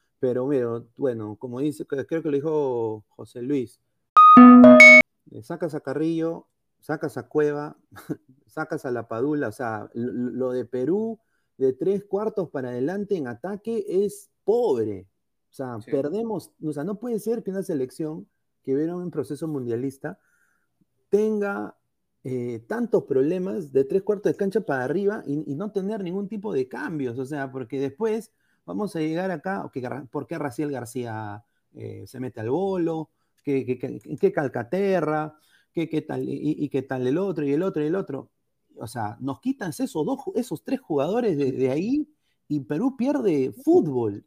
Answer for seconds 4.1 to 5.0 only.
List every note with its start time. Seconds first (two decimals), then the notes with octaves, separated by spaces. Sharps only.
4.17 D#6
4.37 B3
4.64 D#5
4.80 C#7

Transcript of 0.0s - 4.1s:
Pero mira, bueno, como dice, creo que lo dijo José Luis,